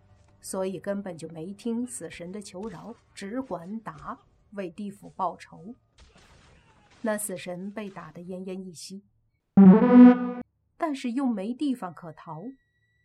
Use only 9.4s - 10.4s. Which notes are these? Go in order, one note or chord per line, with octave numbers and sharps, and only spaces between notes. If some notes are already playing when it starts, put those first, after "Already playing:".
G3
F#3
A3
B3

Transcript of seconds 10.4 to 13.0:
但是又没地方可逃。